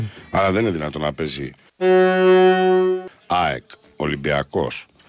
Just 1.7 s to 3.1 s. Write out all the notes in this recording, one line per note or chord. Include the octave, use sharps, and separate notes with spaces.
F#3 F#4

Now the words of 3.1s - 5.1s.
ΑΕΚ, Ολυμπιακός,